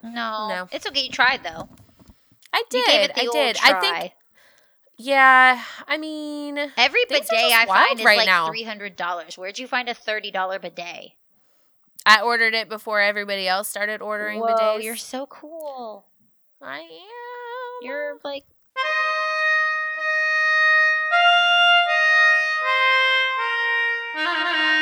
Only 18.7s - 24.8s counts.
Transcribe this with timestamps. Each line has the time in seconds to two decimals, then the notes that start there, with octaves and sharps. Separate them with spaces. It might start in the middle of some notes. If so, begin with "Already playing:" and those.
18.77 C5
18.84 D#5
19.98 D#5
21.12 F5
21.88 D#5
22.64 C5
23.39 A#4
24.15 D#4
24.25 F4
24.35 D#4
24.44 F4
24.53 D#4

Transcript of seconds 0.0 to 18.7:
No. No. It's okay, you tried though. I did. gave it the I did. Try. I think yeah, I mean every bidet I find is right like now. three hundred dollars. Where'd you find a thirty dollar bidet? I ordered it before everybody else started ordering Whoa, bidets. you're so cool. I am. You're like,